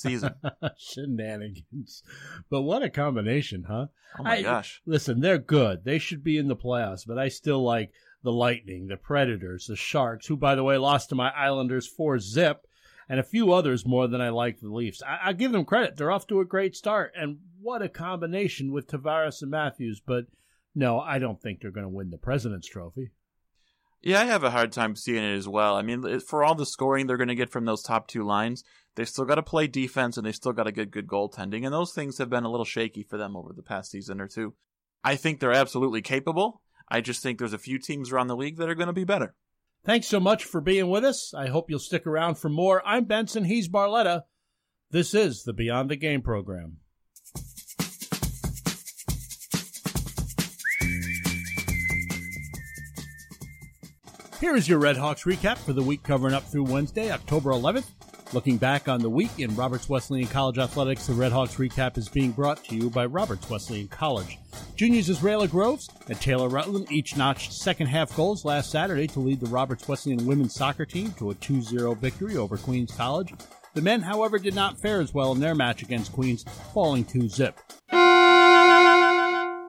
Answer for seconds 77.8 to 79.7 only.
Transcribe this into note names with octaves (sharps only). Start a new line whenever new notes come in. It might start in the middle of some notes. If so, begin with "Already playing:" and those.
F4 F#5